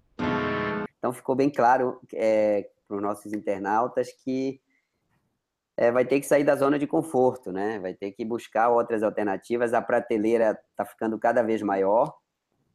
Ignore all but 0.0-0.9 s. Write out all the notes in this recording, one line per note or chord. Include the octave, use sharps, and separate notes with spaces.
F2 B2 D3 F3 G#3 A3 B3 D#4